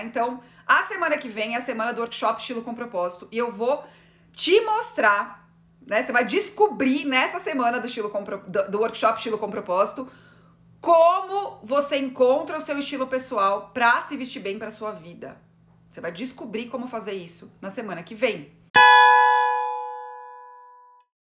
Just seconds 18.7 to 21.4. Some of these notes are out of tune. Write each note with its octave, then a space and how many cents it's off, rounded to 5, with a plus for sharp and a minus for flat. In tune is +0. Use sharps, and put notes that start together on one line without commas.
B4 +0 G#5 +40